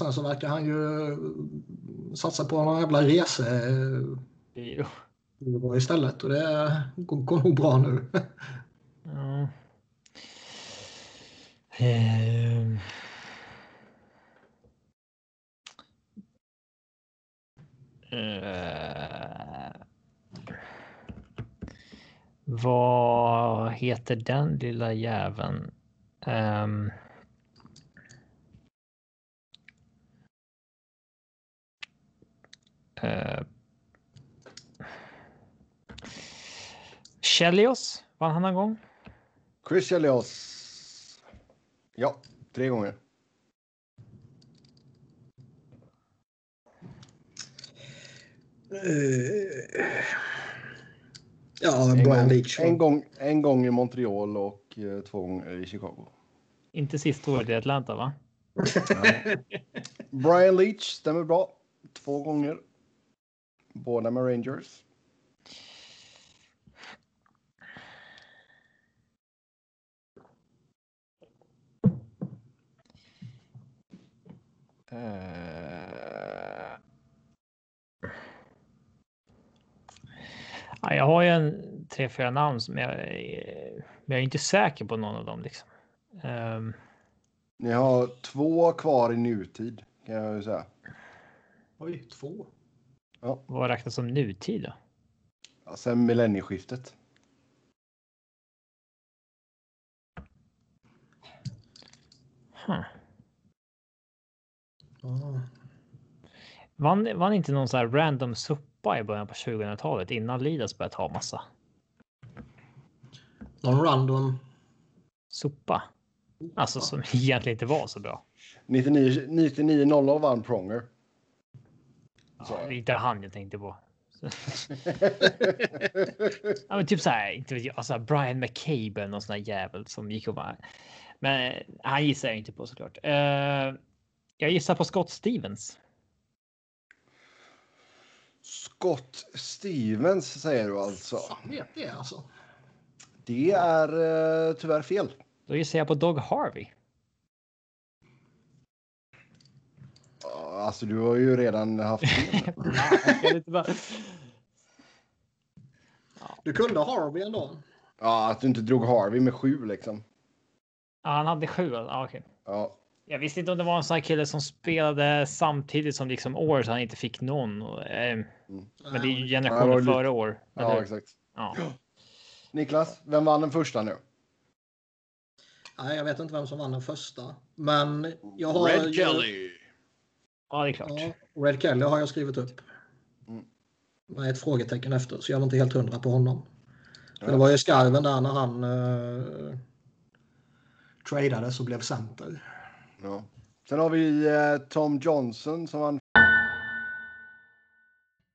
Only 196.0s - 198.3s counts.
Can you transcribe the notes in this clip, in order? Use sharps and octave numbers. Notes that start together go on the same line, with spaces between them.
F#6 A6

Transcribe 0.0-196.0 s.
sen så verkar han ju satsa på någon jävla rese Jo. istället. Och det går nog bra nu. Ja. Ehm. Uh, Vad heter den lilla jäveln? Ehm, eh, um, uh, Chelios, vann han någon gång? Chris Chelios. Ja, tre gånger. Ja, En Brian gång, Leach. en, gång, en gång i Montreal och eh, två gånger i Chicago. Inte sista året i Atlanta, va? Brian Leach stämmer bra. Två gånger. Båda med Rangers. Eh. Ja, jag har ju en tre, fyra namn som jag, är- men jag är inte säker på någon av dem. Liksom. Ehm, Ni har två kvar i nutid kan jag ju säga. Oj, två. vad räknas som nutid då? Ja, sen millennieskiftet. Huh. Ja. Vann, vann inte någon sån här random suppa i början på 2000-talet innan Lidas började ta massa Någon random. suppa? Alltså som egentligen inte var så bra. 99 99-00 vann Pronger. Ja, det är inte han jag tänkte på. ja, men typ så här, inte vet jag, alltså Brian McCabe någon sån här jävel som gick och bara. Men han gissar jag inte på såklart. Uh, jag gissar på Scott Stevens. Scott Stevens säger du alltså. Fan vet det alltså. Det är eh, tyvärr fel. Då gissar jag på Dog Harvey. Alltså du har ju redan haft. Du kunde Harvey ändå. Ja, att du inte drog Harvey med sju liksom. Ja, han hade sju. Ja, okej. Ja, Jag visste inte om det var en sån här kille som spelade samtidigt som liksom år så han inte fick någon. Eh, Men det är ju Ja, generationen lite- före år. ja eller? exakt. Ja. Niklas, vem vann den första nu? Nej, jag vet inte vem som vann den första. Men jag har... Red Kelly. ja, det är klart. Ja, Red Kelly har jag skrivit upp. Mm. Med ett frågetecken efter, så jag var inte helt hundra på honom. Ja. det var ju skarven där när han uh, tradades och blev center. Ja. Sen har vi eh, Tom Johnson som vann